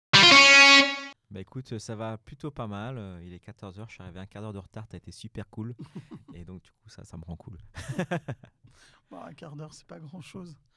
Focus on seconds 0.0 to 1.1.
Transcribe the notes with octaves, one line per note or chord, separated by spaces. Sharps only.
G3
F4
C#4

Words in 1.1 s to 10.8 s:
Bah écoute, ça va plutôt pas mal. Euh, Il est 14h, je suis arrivé un quart d'heure de retard, t'as été super cool. et donc du coup, ça, ça me rend cool. Bon, Un quart d'heure, c'est pas grand-chose.